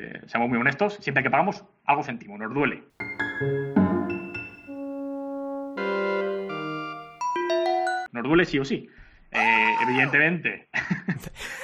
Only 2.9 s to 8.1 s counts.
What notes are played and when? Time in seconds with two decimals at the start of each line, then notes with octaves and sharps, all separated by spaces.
3.00 C7
3.20 G#6
3.40 C#3
3.76 F#2
3.90 F4
4.10 E7
4.34 E7
4.69 C#4
5.77 G3 F4 B4 C5
6.49 D#3 F5 D6
7.21 B5
7.36 F4
7.50 E5
7.66 F#5
7.87 F#6